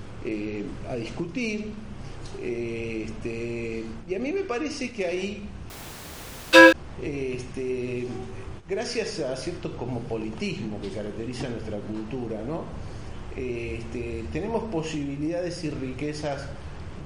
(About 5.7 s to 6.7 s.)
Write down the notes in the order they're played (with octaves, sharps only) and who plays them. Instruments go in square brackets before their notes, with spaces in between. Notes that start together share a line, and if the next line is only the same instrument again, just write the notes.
[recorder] E4 [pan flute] C5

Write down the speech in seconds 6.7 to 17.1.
este, gracias a cierto cosmopolitismo que caracteriza nuestra cultura, ¿no? Este, tenemos posibilidades y riquezas